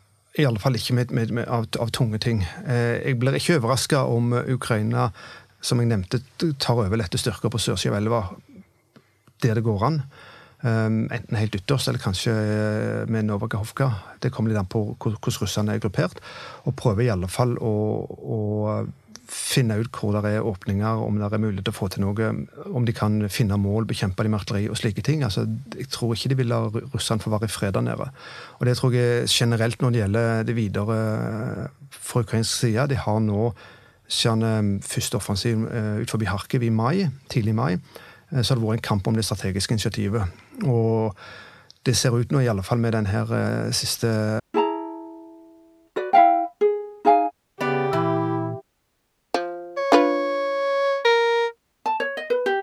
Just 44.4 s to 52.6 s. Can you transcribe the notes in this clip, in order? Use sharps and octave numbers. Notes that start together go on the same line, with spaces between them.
E4 G#4 A5 A#5
F#4 B4 D5
E4 E5 F5 G5
G#4
D#4 G#4 F5 G#5
C#3 B3 G4 D5
A#2 E3 E4
F3
C#5
D4 F4 B4
A#4
A5
C#5
D#5
B4
G4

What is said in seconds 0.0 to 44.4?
I alle fall ikke med, med, med, av, av, tunge ting. Uh, jeg blir ikke overraska om Ukraina, som jeg nevnte, tar over lette styrker på sørsida av elva der det går an. Um, enten helt ytterst, eller kanskje med Novakahovka. Det kommer litt an på hvordan russerne er gruppert. Og prøver i alle fall å, å finne ut hvor det er åpninger, om det er mulighet til å få til noe. Om de kan finne mål, bekjempe de med og slike ting. Altså, jeg tror ikke de vil la russerne få være i fred der nede. Og det tror jeg generelt når det gjelder det videre fra ukrainsk side. De har nå siden eh, første offensiv eh, ut forbi Harkiv i mai, tidlig i mai, eh, så har det vært en kamp om det strategiske initiativet. Og det ser ut nå, i alle fall med den her uh, siste